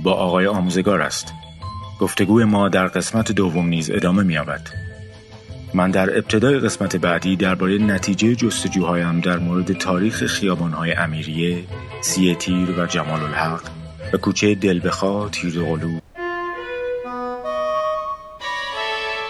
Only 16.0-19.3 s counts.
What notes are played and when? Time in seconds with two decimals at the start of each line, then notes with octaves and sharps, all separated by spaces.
16.16 F4
16.56 B4
17.05 B3
17.44 D#5 C#6
18.41 C#5 D5 B5 A#6
18.75 A4 E5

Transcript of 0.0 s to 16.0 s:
با آقای آموزگار است. گفتگوی ما در قسمت دوم نیز ادامه می‌یابد. من در ابتدای قسمت بعدی درباره نتیجه جستجوهایم در مورد تاریخ خیابانهای امیریه، سی تیر و جمال الحق و کوچه دلبخا، تیرقلو